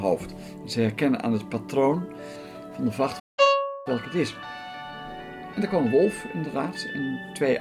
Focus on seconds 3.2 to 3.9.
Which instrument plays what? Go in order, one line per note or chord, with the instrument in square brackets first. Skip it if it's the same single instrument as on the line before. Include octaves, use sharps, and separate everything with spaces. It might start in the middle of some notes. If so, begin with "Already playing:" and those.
[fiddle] C#5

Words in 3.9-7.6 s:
welke het is. En er kwam een wolf inderdaad en twee